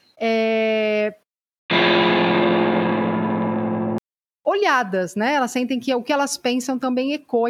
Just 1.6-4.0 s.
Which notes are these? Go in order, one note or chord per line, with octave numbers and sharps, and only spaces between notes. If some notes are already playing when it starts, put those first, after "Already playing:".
A2 F3 G#3 C4 E4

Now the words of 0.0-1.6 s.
é,